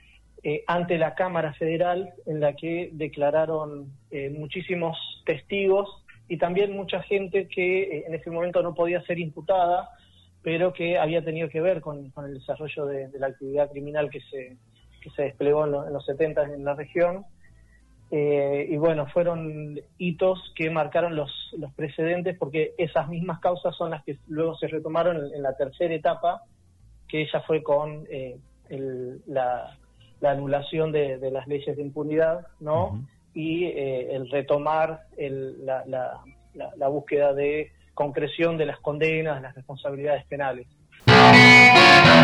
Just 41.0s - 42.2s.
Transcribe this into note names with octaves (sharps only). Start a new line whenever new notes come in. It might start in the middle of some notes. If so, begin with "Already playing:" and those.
B1
B3
F4 C#5
E2